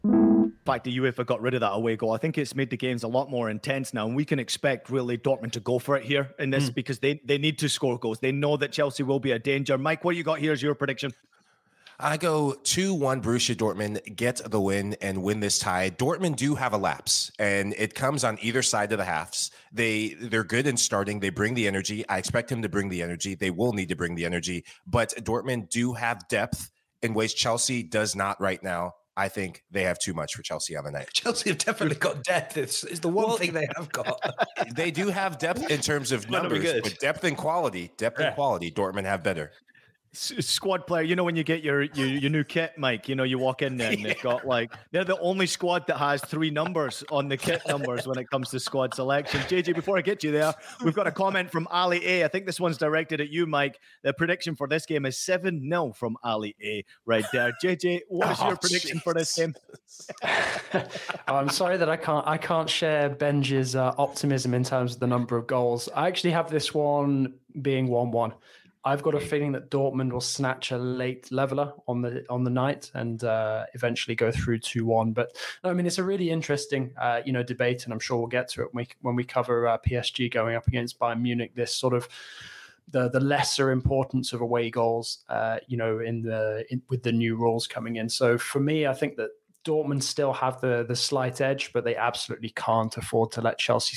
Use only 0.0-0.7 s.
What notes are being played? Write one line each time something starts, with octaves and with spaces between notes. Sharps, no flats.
G#3 A3 B3 E4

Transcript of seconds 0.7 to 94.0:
fact that UEFA got rid of that away goal, I think it's made the games a lot more intense now. And we can expect really Dortmund to go for it here in this mm. because they, they need to score goals. They know that Chelsea will be a danger. Mike, what you got here is your prediction. I go 2 1 Borussia Dortmund, get the win and win this tie. Dortmund do have a lapse, and it comes on either side of the halves. They, they're good in starting. They bring the energy. I expect them to bring the energy. They will need to bring the energy, but Dortmund do have depth in ways Chelsea does not right now. I think they have too much for Chelsea on the night. Chelsea have definitely got depth. It's, it's the one well, thing they have got. they do have depth in terms of numbers, but depth and quality, depth yeah. and quality, Dortmund have better. Squad player. You know when you get your, your your new kit, Mike. You know you walk in there and they've got like they're the only squad that has three numbers on the kit numbers when it comes to squad selection. JJ, before I get you there, we've got a comment from Ali A. I think this one's directed at you, Mike. The prediction for this game is seven 0 from Ali A. Right there, JJ. What is oh, your prediction geez. for this game? oh, I'm sorry that I can't I can't share Benji's uh, optimism in terms of the number of goals. I actually have this one being one one. I've got a feeling that Dortmund will snatch a late leveler on the on the night and uh, eventually go through two one. But I mean, it's a really interesting uh, you know debate, and I'm sure we'll get to it when we when we cover uh, PSG going up against Bayern Munich. This sort of the the lesser importance of away goals, uh, you know, in the in, with the new rules coming in. So for me, I think that Dortmund still have the the slight edge, but they absolutely can't afford to let Chelsea